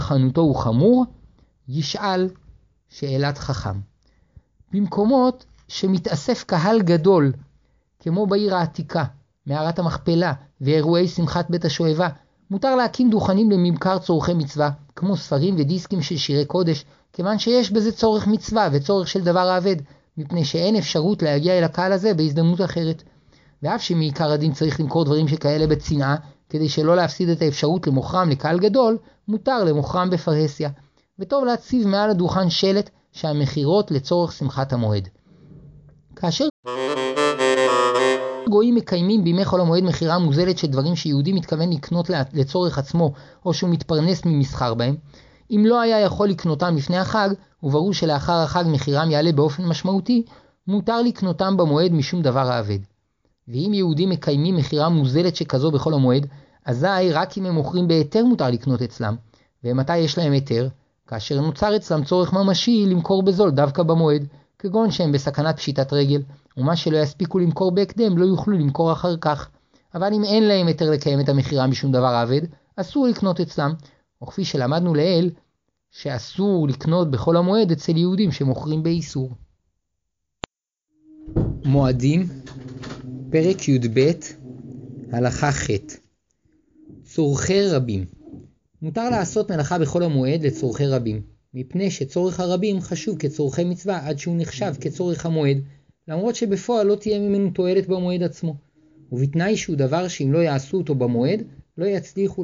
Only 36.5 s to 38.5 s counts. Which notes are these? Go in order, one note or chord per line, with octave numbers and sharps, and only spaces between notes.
B2
C3
D3
C3
D3
C3
C3
B2
B2
C3